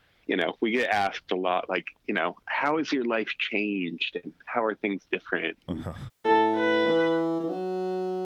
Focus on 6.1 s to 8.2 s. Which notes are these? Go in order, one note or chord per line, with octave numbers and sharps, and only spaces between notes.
A2 A4
B4
E3
E3
F#3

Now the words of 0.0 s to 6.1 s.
you know we get asked a lot, like you know, how has your life changed and how are things different Uh-huh.